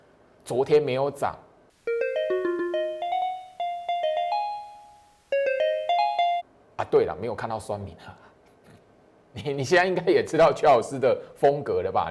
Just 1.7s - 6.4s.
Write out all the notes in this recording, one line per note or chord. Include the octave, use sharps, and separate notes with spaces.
A#4
C5
D#5
F#4
F4
F4
D#5
F5
F#5
F#5
F5
F5
D#5
F5
G#5
C#5
C5
D#5
F5
G#5
F5